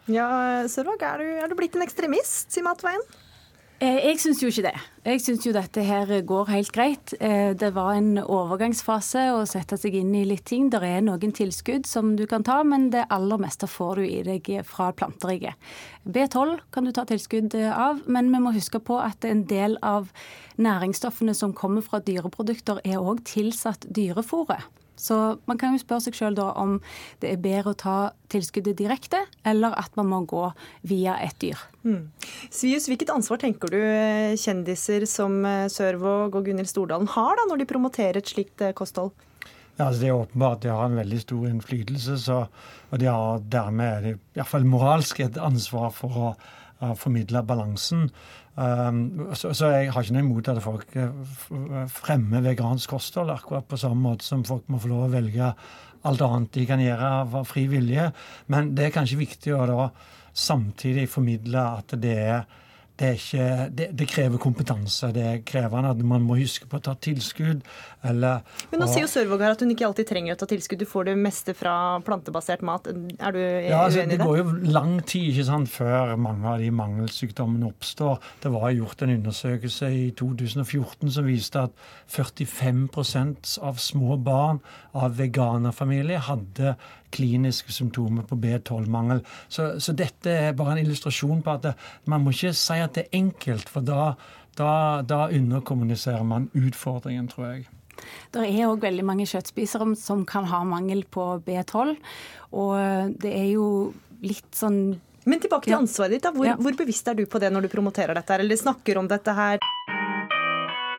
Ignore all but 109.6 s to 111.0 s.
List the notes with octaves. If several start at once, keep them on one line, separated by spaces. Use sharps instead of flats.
B5
D#3 G3 G#3 A#4
E3 C4 D5 D#5
B3 F#4 C#5 B5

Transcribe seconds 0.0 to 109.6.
Ja, Sørvåg, er, er, du blitt en ekstremist i matveien? Eh, jeg syns jo ikke det. Jeg syns jo dette her går helt greit. Eh, det var en overgangsfase å sette seg inn i litt ting. Det er noen tilskudd som du kan ta, men det aller meste får du i deg fra planteriket. B12 kan du ta tilskudd av, men vi må huske på at en del av næringsstoffene som kommer fra dyreprodukter, er òg tilsatt dyrefôret. Så man kan jo spørre seg sjøl om det er bedre å ta tilskuddet direkte, eller at man må gå via et dyr. Mm. Svius, hvilket ansvar tenker du eh, kjendiser som eh, Sørvåg og Gunhild Stordalen har da, når de promoterer et slikt eh, kosthold? Ja, altså Det er åpenbart at de har en veldig stor innflytelse, så, og de har dermed i hvert fall moralsk et ansvar for å formidle balansen. Um, så, så, jeg har ikke noe imot at folk eh, fremmer vegansk kosthold, akkurat på samme måte som folk må få lov å velge alt annet de kan gjøre av fri vilje. Men det er kanskje viktig å da samtidig formidle at det er det, ikke, det, det, krever kompetanse. Det er krevende at man må huske på å ta tilskudd. Eller, Men nå og, sier jo Sørvåg her at hun ikke alltid trenger å ta tilskudd. Du får det meste fra plantebasert mat. Er du ja, altså, uenig i det? Det går jo lang tid ikke sant, før mange av de mangelsykdommene oppstår. Det var gjort en undersøkelse i 2014 som viste at 45% av små barn av veganerfamilie hadde kliniske symptomer på B12-mangel. Så, så, dette er bare en illustrasjon på at man må ikke si at det er enkelt, for da, da, da underkommuniserer man utfordringen, tror jeg. Det er òg veldig mange kjøttspisere som kan ha mangel på B12. Og det er jo litt sånn men tilbake til ansvaret ditt. da. Hvor, ja. hvor, bevisst er du på det når du promoterer dette, eller snakker om dette her